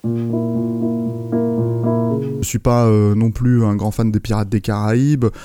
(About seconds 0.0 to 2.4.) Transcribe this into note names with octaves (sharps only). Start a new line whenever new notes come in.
A#2
A#3 E4
A#2
A#3 E4
A#2
A#3 E4
A#2
A#3 E4
C#3